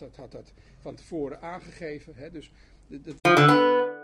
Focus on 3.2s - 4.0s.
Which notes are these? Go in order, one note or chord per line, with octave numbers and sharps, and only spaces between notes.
F3
D3
B3